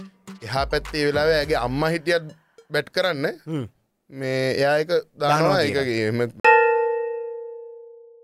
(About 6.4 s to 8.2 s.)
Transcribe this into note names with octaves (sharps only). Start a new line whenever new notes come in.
A#4 B4 A5 A6 A#6 D#7